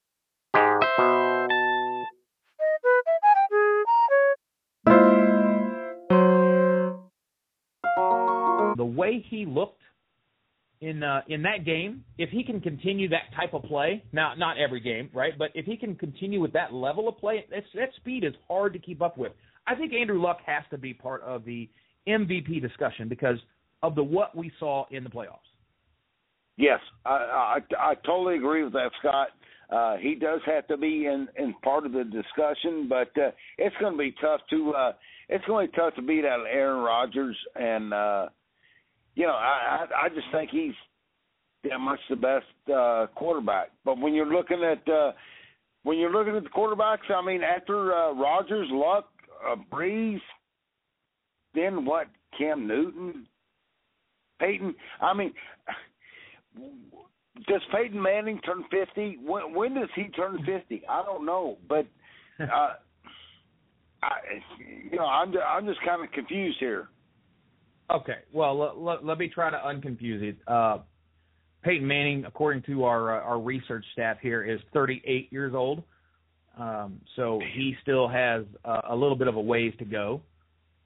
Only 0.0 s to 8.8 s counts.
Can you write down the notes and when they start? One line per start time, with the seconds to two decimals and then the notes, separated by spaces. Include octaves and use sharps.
0.54 G#2 G#3 G4
0.82 C5 E5
0.98 B2
1.50 A5
2.60 D#5
2.84 B4
3.06 E5
3.22 G#5
3.35 G5
3.51 G#4
3.86 A#5
4.10 C#5
4.87 G#3 A#3 E4 F4 C5 E5
6.10 F#3 C5 C#5 C6
7.84 F5
7.97 F#3
8.10 A#3
8.27 C#6
8.47 F4
8.58 G#3